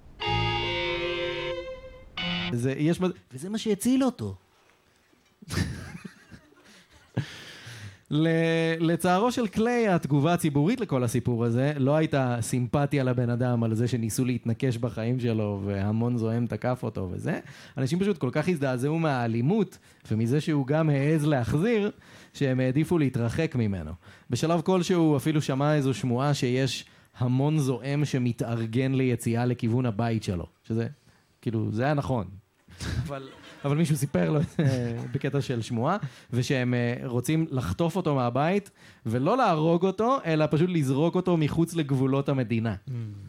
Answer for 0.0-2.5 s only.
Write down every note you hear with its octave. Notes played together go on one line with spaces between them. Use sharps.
A1 F4 G4 G#4 A#5
C5
G#2 F3 F#5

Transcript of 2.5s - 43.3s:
זה, יש... וזה מה שהציל אותו. לצערו של קליי, התגובה הציבורית לכל הסיפור הזה לא הייתה סימפתיה לבן אדם על זה שניסו להתנקש בחיים שלו והמון זועם תקף אותו וזה. אנשים פשוט כל כך הזדעזעו מהאלימות ומזה שהוא גם העז להחזיר, שהם העדיפו להתרחק ממנו. בשלב כלשהו הוא אפילו שמע איזו שמועה שיש המון זועם שמתארגן ליציאה לכיוון הבית שלו, שזה, כאילו, זה היה נכון. אבל, אבל מישהו סיפר לו את זה בקטע של שמועה, ושהם אה, רוצים לחטוף אותו מהבית, ולא להרוג אותו, אלא פשוט לזרוק אותו מחוץ לגבולות המדינה.